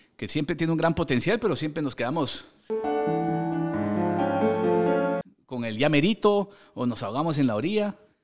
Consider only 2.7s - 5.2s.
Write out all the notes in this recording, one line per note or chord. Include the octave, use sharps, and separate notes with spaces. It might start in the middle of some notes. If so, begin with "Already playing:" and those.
Already playing: A3
D4 F#5
E3
E3
D4
G#2
F3
C#4 G5
A3
F3
C#4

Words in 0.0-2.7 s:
que, siempre tiene un gran potencial, pero siempre nos quedamos